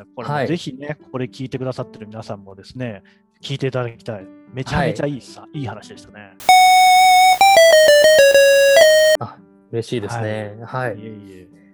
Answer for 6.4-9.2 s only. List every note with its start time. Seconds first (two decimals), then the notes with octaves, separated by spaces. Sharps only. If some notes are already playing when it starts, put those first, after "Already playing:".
6.49 F#5
7.41 G5
7.57 E5
7.73 D#5
7.88 D5
8.04 D#5
8.19 C#5
8.35 C#5
8.76 E5
8.81 D#5